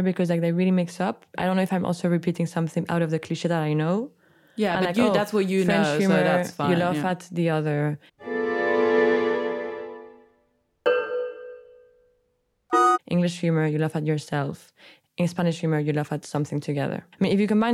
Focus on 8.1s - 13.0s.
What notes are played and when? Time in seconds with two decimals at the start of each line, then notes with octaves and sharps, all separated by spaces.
8.24 B3 F4 G#4 A4 B4 D5
10.86 A4 B4 C#5
12.73 F4 A#4 F#5 D#6